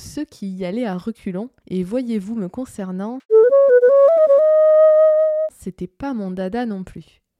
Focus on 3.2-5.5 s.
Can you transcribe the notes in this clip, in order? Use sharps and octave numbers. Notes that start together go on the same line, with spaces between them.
A4
B4
C#5
B4
B4
C#5
E5
D#5
C#5
D#5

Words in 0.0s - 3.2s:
ceux qui y allaient à reculons, et voyez-vous me concernant,